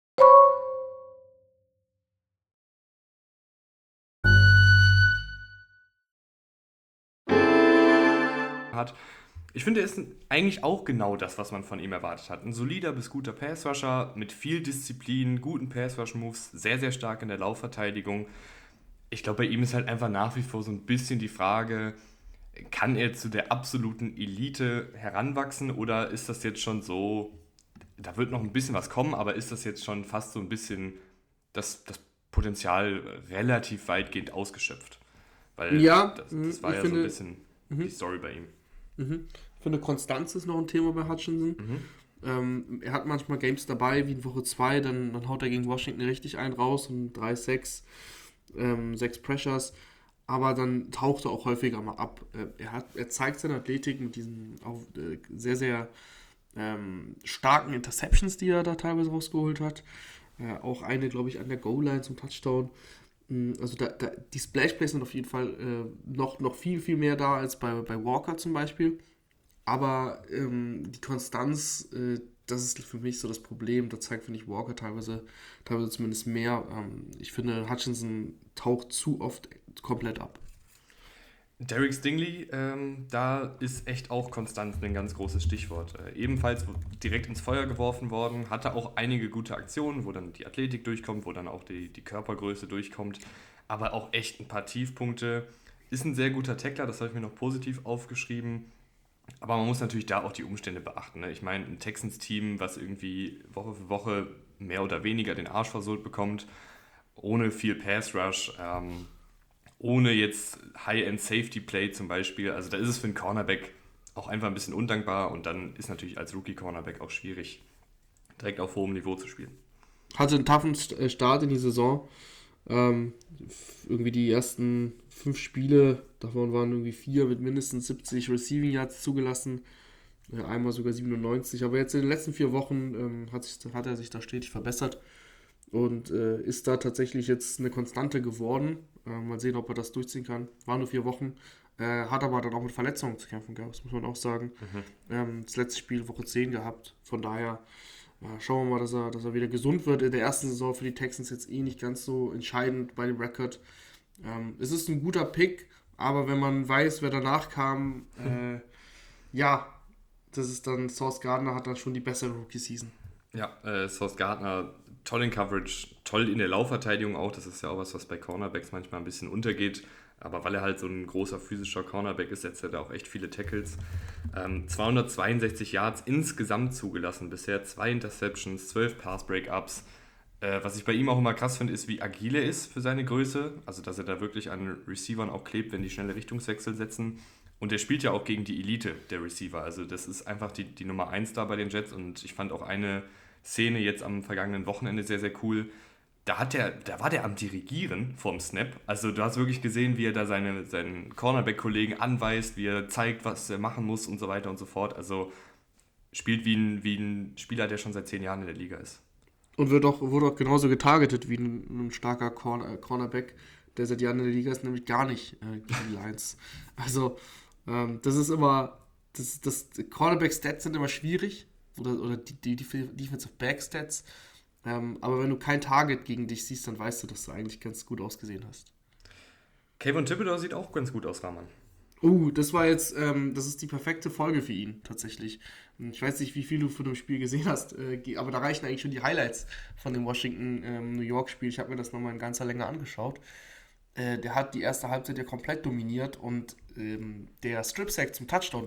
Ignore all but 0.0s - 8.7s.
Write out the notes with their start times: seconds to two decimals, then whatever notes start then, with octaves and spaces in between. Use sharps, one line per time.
0.18 C5 C#5 B5 C#6
4.24 G1 F#6
7.29 D3 C4 C#4 E4 G#4 A4 A5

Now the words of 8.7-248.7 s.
hat. Ich finde, er ist eigentlich auch genau das, was man von ihm erwartet hat. Ein solider bis guter Passrusher mit viel Disziplin, guten Passrush-Moves, sehr, sehr stark in der Laufverteidigung. Ich glaube, bei ihm ist halt einfach nach wie vor so ein bisschen die Frage, kann er zu der absoluten Elite heranwachsen oder ist das jetzt schon so, da wird noch ein bisschen was kommen, aber ist das jetzt schon fast so ein bisschen das, das Potenzial relativ weitgehend ausgeschöpft? Weil ja, das, das war ja finde, so ein bisschen mhm. die Story bei ihm. Mhm. Ich finde, Konstanz ist noch ein Thema bei Hutchinson. Mhm. Ähm, er hat manchmal Games dabei, wie in Woche 2, dann, dann haut er gegen Washington richtig einen raus und 3, 6, ähm, 6 Pressures. aber dann taucht er auch häufiger mal ab. Er, hat, er zeigt seine Athletik mit diesen auch, äh, sehr, sehr ähm, starken Interceptions, die er da teilweise rausgeholt hat. Äh, auch eine, glaube ich, an der Goal-Line zum Touchdown. Mm, also da, da, die Splash-Plays sind auf jeden Fall äh, noch, noch viel, viel mehr da als bei, bei Walker zum Beispiel. Aber ähm, die Konstanz, äh, das ist für mich so das Problem. Da zeigt, finde ich, Walker teilweise, teilweise zumindest mehr. Ähm, ich finde, Hutchinson taucht zu oft komplett ab. Derek Stingley, ähm, da ist echt auch Konstanz ein ganz großes Stichwort. Äh, ebenfalls direkt ins Feuer geworfen worden, hatte auch einige gute Aktionen, wo dann die Athletik durchkommt, wo dann auch die, die Körpergröße durchkommt, aber auch echt ein paar Tiefpunkte. Ist ein sehr guter Tackler, das habe ich mir noch positiv aufgeschrieben. Aber man muss natürlich da auch die Umstände beachten. Ne? Ich meine, ein Texans-Team, was irgendwie Woche für Woche mehr oder weniger den Arsch versohlt bekommt, ohne viel Pass-Rush, ähm, ohne jetzt High-End-Safety-Play zum Beispiel. Also da ist es für einen Cornerback auch einfach ein bisschen undankbar und dann ist natürlich als Rookie-Cornerback auch schwierig, direkt auf hohem Niveau zu spielen. Hatte einen toughen äh, Start in die Saison. Ähm, irgendwie die ersten fünf Spiele, davon waren irgendwie vier mit mindestens 70 Receiving Yards zugelassen. Einmal sogar 97. Aber jetzt in den letzten vier Wochen ähm, hat, sich, hat er sich da stetig verbessert und äh, ist da tatsächlich jetzt eine Konstante geworden. Äh, mal sehen, ob er das durchziehen kann. War nur vier Wochen. Äh, hat aber dann auch mit Verletzungen zu kämpfen gehabt, das muss man auch sagen. Mhm. Ähm, das letzte Spiel Woche 10 gehabt. Von daher ja, schauen wir mal, dass er, dass er wieder gesund wird. In der ersten Saison für die Texans jetzt eh nicht ganz so entscheidend bei dem Rekord. Ähm, es ist ein guter Pick, aber wenn man weiß, wer danach kam, äh, ja, das ist dann Source Gardner hat dann schon die bessere Rookie-Season. Ja, äh, Source Gardner toll in Coverage, toll in der Laufverteidigung auch. Das ist ja auch was, was bei Cornerbacks manchmal ein bisschen untergeht. Aber weil er halt so ein großer physischer Cornerback ist, setzt er da auch echt viele Tackles. Ähm, 262 Yards insgesamt zugelassen bisher, zwei Interceptions, 12 Pass-Breakups. Äh, was ich bei ihm auch immer krass finde, ist, wie agil er ist für seine Größe. Also, dass er da wirklich an Receivern auch klebt, wenn die schnelle Richtungswechsel setzen. Und er spielt ja auch gegen die Elite der Receiver. Also, das ist einfach die, die Nummer 1 da bei den Jets. Und ich fand auch eine Szene jetzt am vergangenen Wochenende sehr, sehr cool. Da, hat der, da war der am Dirigieren vom Snap. Also du hast wirklich gesehen, wie er da seine, seinen Cornerback-Kollegen anweist, wie er zeigt, was er machen muss und so weiter und so fort. Also spielt wie ein, wie ein Spieler, der schon seit zehn Jahren in der Liga ist. Und wird auch, wurde auch genauso getargetet wie ein, ein starker Corner, Cornerback, der seit Jahren in der Liga ist, nämlich gar nicht äh, gegen die Lions. Also, ähm, das ist immer, das, das Cornerback-Stats sind immer schwierig, oder, oder die, die, die Defensive Back-Stats. Ähm, aber wenn du kein Target gegen dich siehst, dann weißt du, dass du eigentlich ganz gut ausgesehen hast. Kevin Thibodeau sieht auch ganz gut aus, Rahman. Uh, das war jetzt, ähm, das ist die perfekte Folge für ihn, tatsächlich. Ich weiß nicht, wie viel du von dem Spiel gesehen hast, äh, aber da reichen eigentlich schon die Highlights von dem Washington-New ähm, York-Spiel. Ich habe mir das nochmal in ganzer Länge angeschaut. Äh, der hat die erste Halbzeit ja komplett dominiert und ähm, der Strip-Sack zum Touchdown,